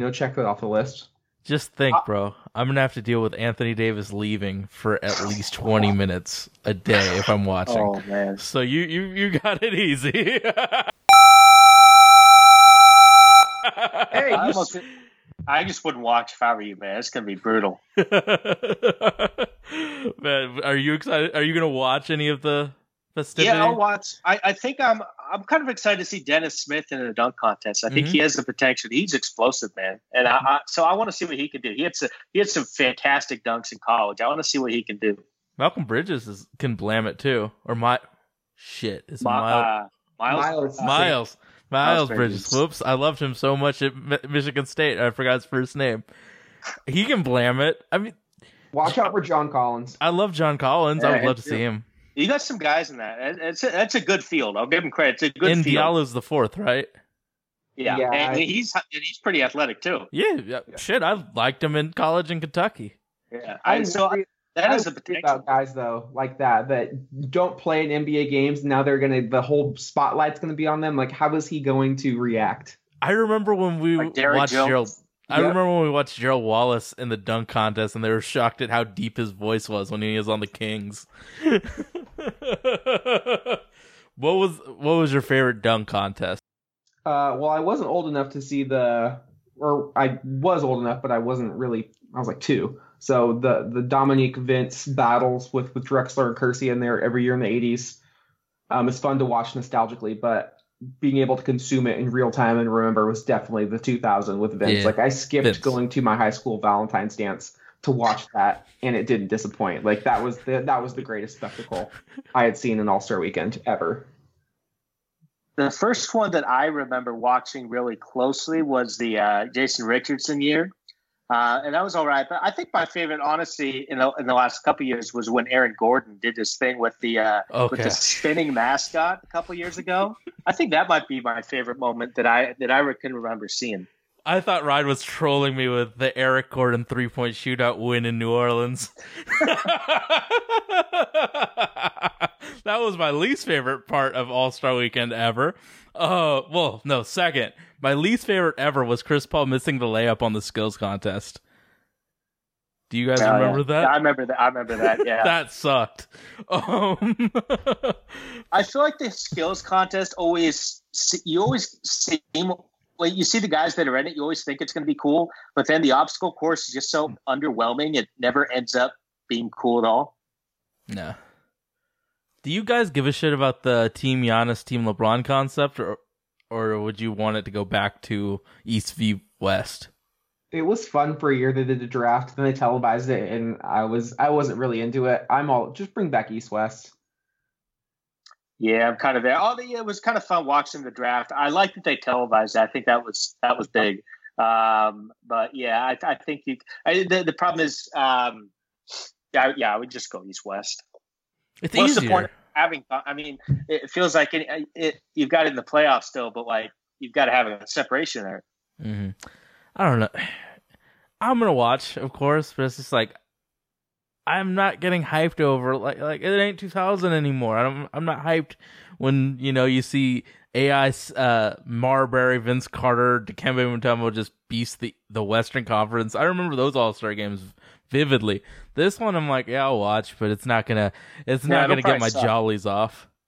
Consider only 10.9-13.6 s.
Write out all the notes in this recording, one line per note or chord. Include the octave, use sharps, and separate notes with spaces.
G5 E6